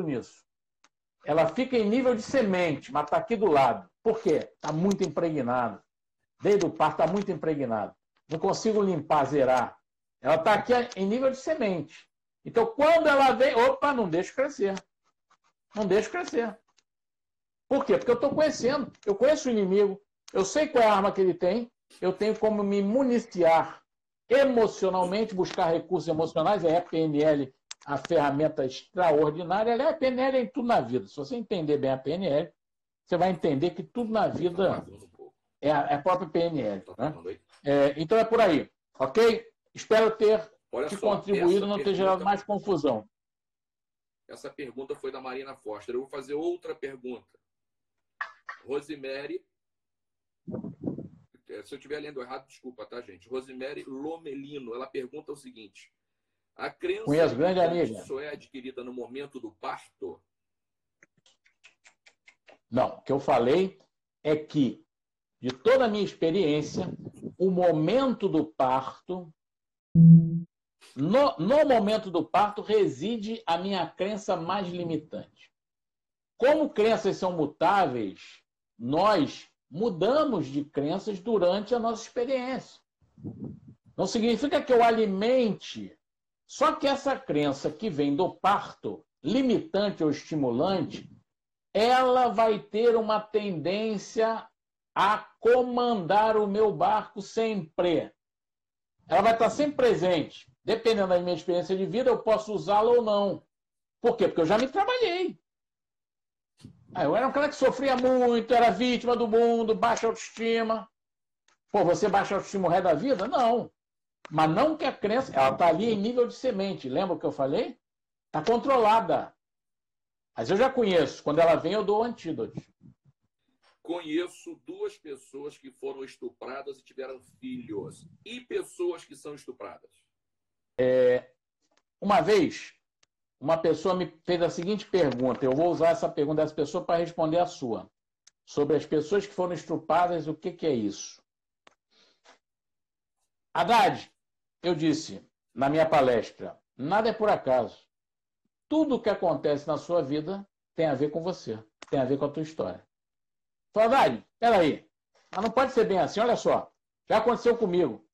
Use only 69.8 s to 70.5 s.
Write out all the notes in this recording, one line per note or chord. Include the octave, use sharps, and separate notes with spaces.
E3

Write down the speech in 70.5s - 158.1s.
no, no momento do parto, reside a minha crença mais limitante. Como crenças são mutáveis, nós mudamos de crenças durante a nossa experiência. Não significa que eu alimente. Só que essa crença que vem do parto, limitante ou estimulante, ela vai ter uma tendência a comandar o meu barco sempre. Ela vai estar sempre presente. Dependendo da minha experiência de vida, eu posso usá-la ou não. Por quê? Porque eu já me trabalhei. Ah, eu era um cara que sofria muito, era vítima do mundo, baixa autoestima. Pô, você baixa autoestima o resto da vida? Não. Mas não que a crença, ela está ali em nível de semente. Lembra o que eu falei? Está controlada. Mas eu já conheço. Quando ela vem, eu dou o antídoto. Conheço duas pessoas que foram estupradas e tiveram filhos. E pessoas que são estupradas. É, uma vez, uma pessoa me fez a seguinte pergunta. Eu vou usar essa pergunta dessa pessoa para responder a sua. Sobre as pessoas que foram estupradas, o que, que é isso? Haddad, eu disse na minha palestra, nada é por acaso. Tudo o que acontece na sua vida tem a ver com você, tem a ver com a tua história. Saudade, peraí. Mas não pode ser bem assim, olha só. Já aconteceu comigo.